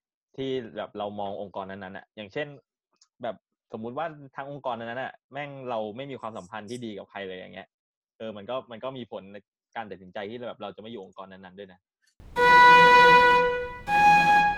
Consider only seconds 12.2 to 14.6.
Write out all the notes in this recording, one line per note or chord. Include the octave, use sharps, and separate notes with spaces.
B4
G#5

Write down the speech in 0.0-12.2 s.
ที่แบบเรามององค์กรนั้นๆอะอย่างเช่นแบบสมมุติว่าทางองค์กรนั้นๆอะแม่งเราไม่มีความสัมพันธ์ที่ดีกับใครเลยอย่างเงี้ยเออมันก็มันก็มีผลในการตัดสินใจที่แบบเราจะไม่อยู่องค์กรนั้นๆด้วยนะ